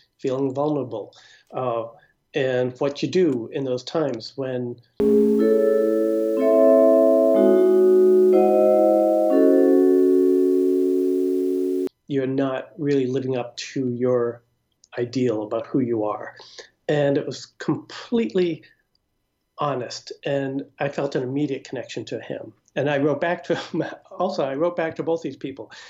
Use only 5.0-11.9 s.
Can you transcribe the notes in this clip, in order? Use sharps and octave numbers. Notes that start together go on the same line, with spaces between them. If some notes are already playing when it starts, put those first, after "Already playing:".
Already playing: A3 C#4 G#4
E4 A4 C#5
C4 E4 A4 C#5 E5
G#3 D#4 F#4
E4 C5 D#5 F#5
C#4 F#4 A4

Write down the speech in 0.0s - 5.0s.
feeling vulnerable, uh, and what you do in those times when